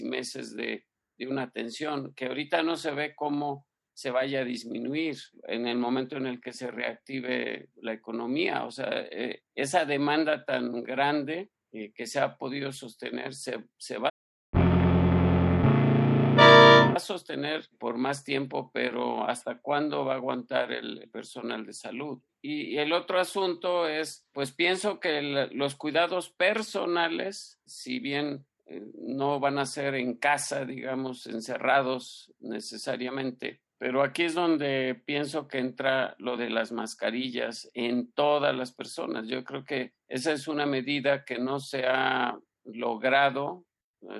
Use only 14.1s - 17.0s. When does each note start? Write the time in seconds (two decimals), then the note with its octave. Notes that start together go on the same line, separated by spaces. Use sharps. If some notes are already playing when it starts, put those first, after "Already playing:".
14.54 F1 F2 F#3
15.63 A2 C#3
16.38 E4 A#4 D5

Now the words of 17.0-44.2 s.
a sostener por más tiempo, pero ¿hasta cuándo va a aguantar el personal de salud? Y el otro asunto es, pues pienso que los cuidados personales, si bien eh, no van a ser en casa, digamos, encerrados necesariamente, pero aquí es donde pienso que entra lo de las mascarillas en todas las personas. Yo creo que esa es una medida que no se ha logrado, eh,